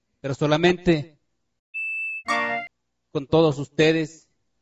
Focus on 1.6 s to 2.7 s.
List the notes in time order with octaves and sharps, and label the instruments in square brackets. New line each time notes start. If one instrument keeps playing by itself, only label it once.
[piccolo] E7
[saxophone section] A#3 D4 [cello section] F5 [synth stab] C#6 D6 [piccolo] A#6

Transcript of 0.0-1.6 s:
Pero solamente